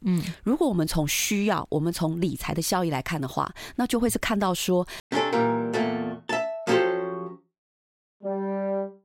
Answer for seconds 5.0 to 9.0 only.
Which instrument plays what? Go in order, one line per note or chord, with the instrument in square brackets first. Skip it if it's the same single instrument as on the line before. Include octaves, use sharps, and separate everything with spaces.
[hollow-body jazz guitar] C3 C#4 D4 A4
A#2 E3 G3 A#4
E2 A#2 A3
E5 A5
F3 F#3 C#4 G4 A4 C5
[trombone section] G3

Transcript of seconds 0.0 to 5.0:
嗯，如果我们从需要，我们从理财的效益来看的话，那就会是看到说，